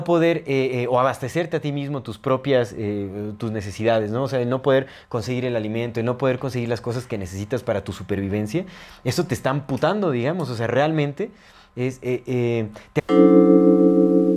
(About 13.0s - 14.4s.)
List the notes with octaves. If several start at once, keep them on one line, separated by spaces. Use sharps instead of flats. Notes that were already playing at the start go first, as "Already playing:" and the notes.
F#3 C#4 D4 E4 A4 C5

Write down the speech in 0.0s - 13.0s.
poder, eh, eh, o abastecerte a ti mismo tus propias, eh, tus necesidades, ¿no? O sea, el no poder conseguir el alimento, el no poder conseguir las cosas que necesitas para tu supervivencia. Eso te está amputando, digamos. O sea, realmente es, eh, eh, te